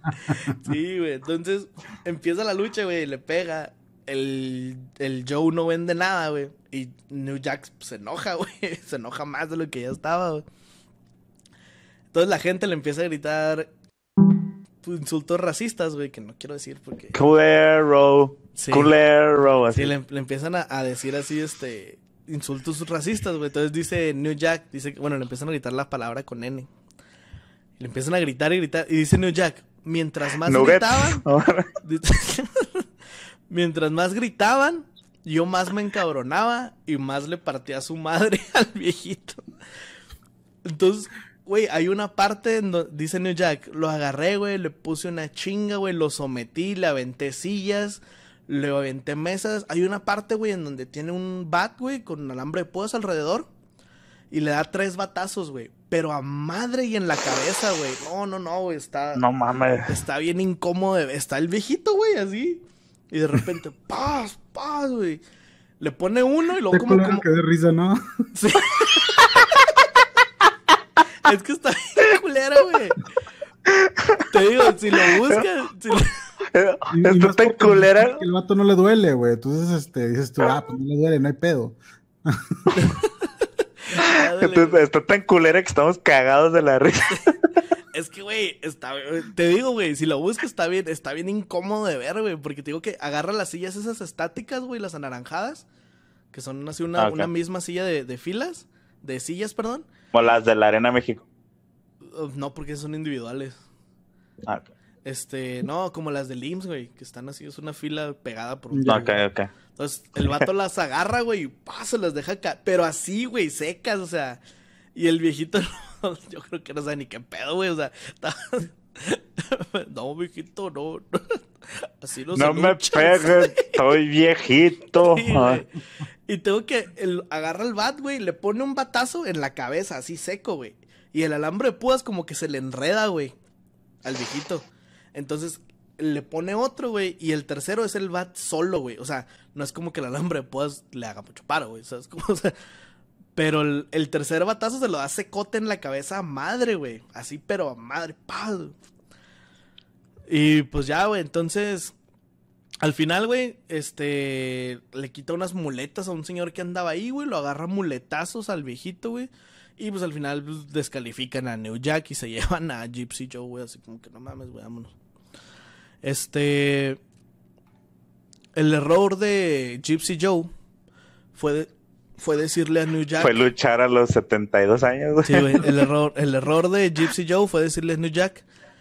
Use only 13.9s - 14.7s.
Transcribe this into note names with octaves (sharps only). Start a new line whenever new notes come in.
E3 G3